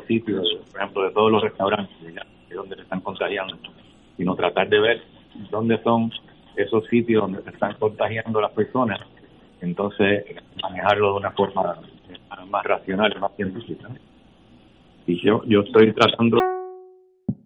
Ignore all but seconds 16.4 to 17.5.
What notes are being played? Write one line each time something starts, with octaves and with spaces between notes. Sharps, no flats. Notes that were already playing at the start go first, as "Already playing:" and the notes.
Already playing: F#4